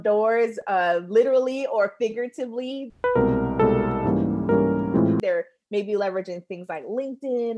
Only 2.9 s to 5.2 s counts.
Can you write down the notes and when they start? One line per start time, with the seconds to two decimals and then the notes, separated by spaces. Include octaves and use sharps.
3.04 B4
3.15 C2 B2 G#3 C4 A#4
3.59 C2 B2 G#3 C4 A4
4.04 G#2 E3 G3 A#3 C#4
4.49 G#2 E3 G3 A#3 C#4 A#4
4.94 A2 E3 G#3 C4 F4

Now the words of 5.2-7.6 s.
They're maybe leveraging things like LinkedIn,